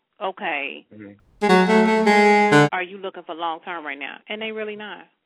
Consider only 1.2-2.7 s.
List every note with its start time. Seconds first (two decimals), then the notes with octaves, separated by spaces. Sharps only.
1.42 G#3
1.49 F#3
1.68 A3
1.87 A3
2.06 G#3
2.52 D3